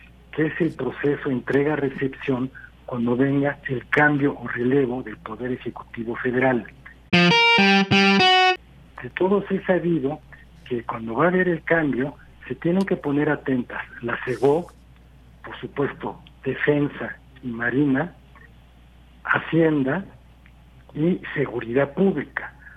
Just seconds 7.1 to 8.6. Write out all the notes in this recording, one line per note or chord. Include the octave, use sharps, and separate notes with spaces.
F3
A#4
G3
G3
F#4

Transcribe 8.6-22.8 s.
De todos es sabido que cuando va a haber el cambio, se tienen que poner atentas la CEGO, por supuesto, Defensa y Marina, Hacienda, y seguridad pública.